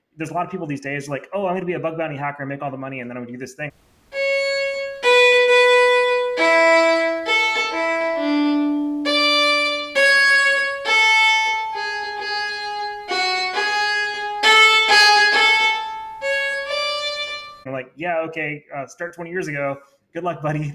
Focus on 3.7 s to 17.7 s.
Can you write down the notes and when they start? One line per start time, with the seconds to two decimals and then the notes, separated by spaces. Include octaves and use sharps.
4.14 C#5
5.03 B4
5.48 B4
6.37 E4
7.26 A4
7.72 E4
8.16 D4
9.06 D5
9.95 C#5
10.85 A4
11.74 G#4
12.19 G#4
13.08 F#4
13.54 G#4
14.43 A4
14.88 G#4
15.32 A4
16.22 C#5
16.67 D5